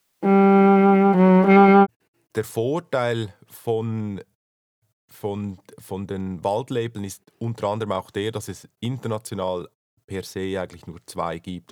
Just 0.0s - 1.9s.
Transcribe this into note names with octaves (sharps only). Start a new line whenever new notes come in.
G3
F#3
G3